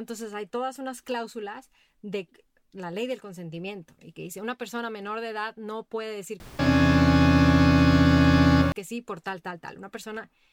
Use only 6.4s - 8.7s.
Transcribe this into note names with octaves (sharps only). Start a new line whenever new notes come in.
E2 C3 C#4 D4 G#5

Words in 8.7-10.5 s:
que sí por tal, tal, tal. Una persona